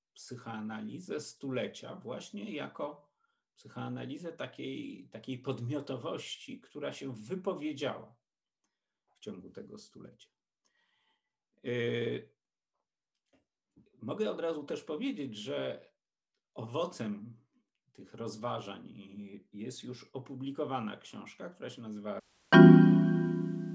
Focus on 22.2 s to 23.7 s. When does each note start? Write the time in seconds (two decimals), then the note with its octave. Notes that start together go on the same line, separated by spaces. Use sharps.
22.53 E3 G3 B3 C#4 F4 F#4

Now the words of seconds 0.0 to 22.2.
psychoanalizę stulecia właśnie jako psychoanalizę takiej, takiej podmiotowości, która się wypowiedziała w ciągu tego stulecia. Mogę od razu też powiedzieć, że owocem tych rozważań jest już opublikowana książka, która się nazywa